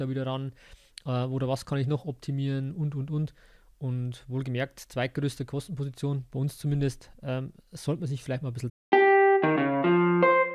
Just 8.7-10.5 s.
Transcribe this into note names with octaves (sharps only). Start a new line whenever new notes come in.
G4
D#3
C#3
F3
C5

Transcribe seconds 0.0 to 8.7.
da wieder ran äh, oder was kann ich noch optimieren und, und, und. Und wohlgemerkt, zweitgrößte Kostenposition, bei uns zumindest, ähm, sollte man sich vielleicht mal ein bisschen